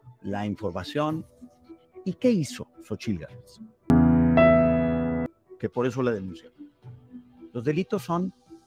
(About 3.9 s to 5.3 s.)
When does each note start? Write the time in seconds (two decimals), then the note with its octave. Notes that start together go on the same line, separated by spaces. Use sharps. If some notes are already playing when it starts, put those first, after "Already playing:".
Already playing: E2 C#3 E3
4.37 E5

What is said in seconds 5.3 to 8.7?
Que por eso la denunció. Los delitos son